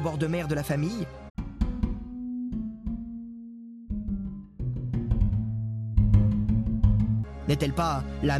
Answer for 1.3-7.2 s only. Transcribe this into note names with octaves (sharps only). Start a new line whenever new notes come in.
C#4
B3
B3
A3
A#3
G#3
G3
D3
B2
B2
A#2
A2
G#2
A2
G#2
G#2
G#2
A2
A2
G#2
A2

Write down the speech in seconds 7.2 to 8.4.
N'est-elle pas la